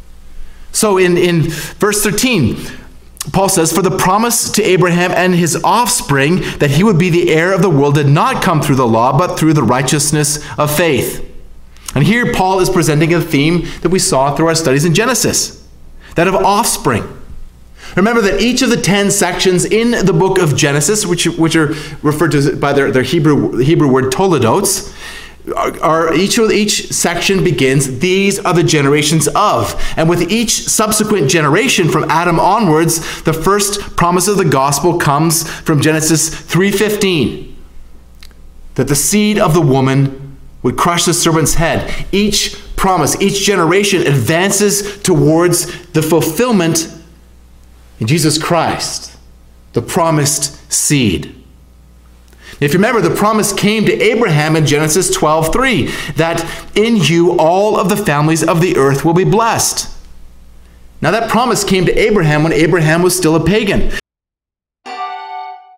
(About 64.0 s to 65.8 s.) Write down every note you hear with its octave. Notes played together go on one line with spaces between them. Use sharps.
G4 F#5 A5 D6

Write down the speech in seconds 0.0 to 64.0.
So in, in verse 13, Paul says, For the promise to Abraham and his offspring that he would be the heir of the world did not come through the law, but through the righteousness of faith. And here Paul is presenting a theme that we saw through our studies in Genesis that of offspring. Remember that each of the 10 sections in the book of Genesis, which, which are referred to by their, their Hebrew, Hebrew word toledotes, are, each, each section begins, these are the generations of. And with each subsequent generation from Adam onwards, the first promise of the gospel comes from Genesis 3.15. That the seed of the woman would crush the serpent's head. Each promise, each generation advances towards the fulfillment in Jesus Christ, the promised seed. If you remember, the promise came to Abraham in Genesis 12:3 that in you all of the families of the earth will be blessed. Now that promise came to Abraham when Abraham was still a pagan.